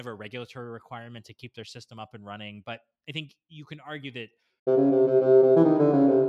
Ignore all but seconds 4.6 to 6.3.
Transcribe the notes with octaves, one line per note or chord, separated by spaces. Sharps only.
C3
C#3
C3
C3
C3
C3
E3
D#3
D3
C#3
C3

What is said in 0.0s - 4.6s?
of a regulatory requirement to keep their system up and running, but I think you can argue that